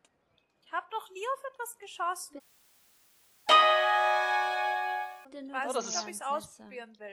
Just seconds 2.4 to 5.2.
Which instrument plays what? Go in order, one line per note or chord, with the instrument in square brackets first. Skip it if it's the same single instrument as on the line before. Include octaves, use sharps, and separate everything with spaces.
[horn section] F#4 D5 G#5 [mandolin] D#5 B5 D#6